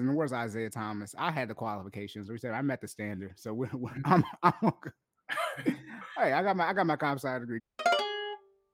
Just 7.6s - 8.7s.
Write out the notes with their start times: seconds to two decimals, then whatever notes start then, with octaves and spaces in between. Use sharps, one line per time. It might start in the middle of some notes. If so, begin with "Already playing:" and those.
7.79 D#5
7.86 F5
7.92 D5
7.99 G#4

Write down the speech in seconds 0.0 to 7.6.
in the words of Isaiah Thomas, I had the qualifications. We said I met the standard, so we're, we're, I'm, I'm okay. hey, I got my I got my comp sci degree.